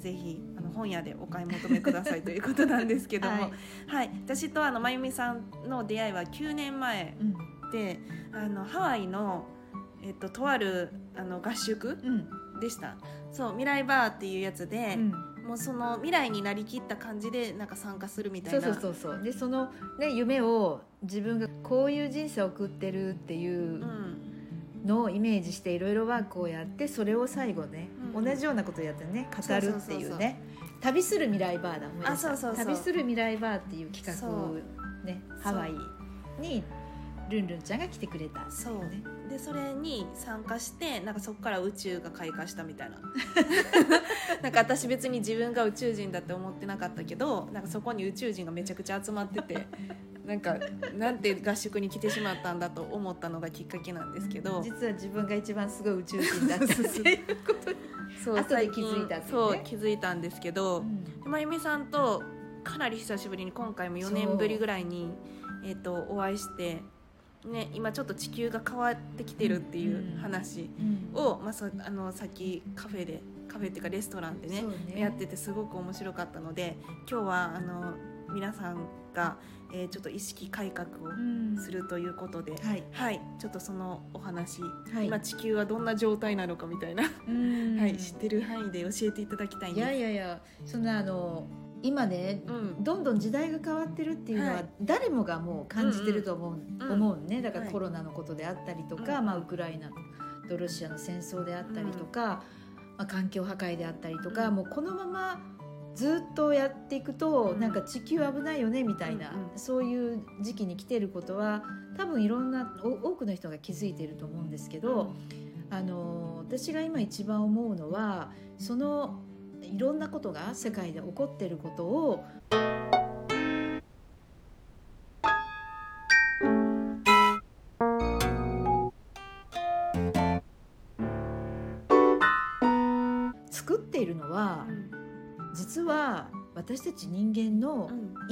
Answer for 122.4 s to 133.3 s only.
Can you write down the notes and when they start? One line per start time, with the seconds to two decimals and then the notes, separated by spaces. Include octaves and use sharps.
122.51 B2 A3 D#5
122.93 F#5
123.29 C4 D#4 A4
125.24 A5 D#6 G#6
126.10 G6 A#6 D7
126.41 A3 C#4 G4
127.06 G#3 B5 E6 C7 D#7
127.81 A#3
127.99 A#1 D#6 C#7
128.20 B2
128.66 G#5
129.16 G4
129.52 F4 D#5 F5
129.94 F2
130.14 F2 E4 A4 D5
130.99 D2 A2
131.90 D4 F#4 G4 A4 B4 C#6
132.20 C6 D#6 E6 F#6 A6 A#6
132.62 B3 A#5